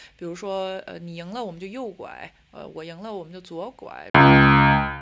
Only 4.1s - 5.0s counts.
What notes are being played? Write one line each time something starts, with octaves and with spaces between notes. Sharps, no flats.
C#2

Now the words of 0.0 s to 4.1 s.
比如说，呃，你赢了我们就右拐，呃，我赢了我们就左拐。